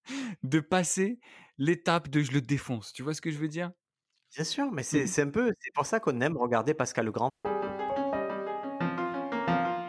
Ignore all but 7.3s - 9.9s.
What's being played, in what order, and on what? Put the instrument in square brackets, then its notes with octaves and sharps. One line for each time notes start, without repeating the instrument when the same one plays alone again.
[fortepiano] G3 [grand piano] G#4
[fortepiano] G3
[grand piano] G4
[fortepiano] G#4
[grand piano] C#5
[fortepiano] C#4
[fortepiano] G3 [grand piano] D#5
[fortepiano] G3
G#4
C#4
F3
F4
C#4
A#3
[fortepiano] F3 [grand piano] F5
[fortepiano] F4